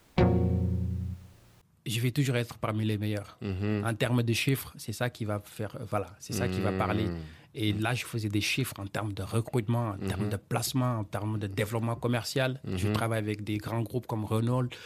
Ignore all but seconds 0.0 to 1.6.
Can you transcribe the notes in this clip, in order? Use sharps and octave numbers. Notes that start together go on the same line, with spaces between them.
F2 A#2 F3 F#3